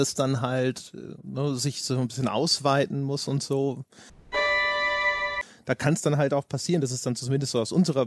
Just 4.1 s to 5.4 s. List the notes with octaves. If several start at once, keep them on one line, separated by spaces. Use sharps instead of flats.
D5 B5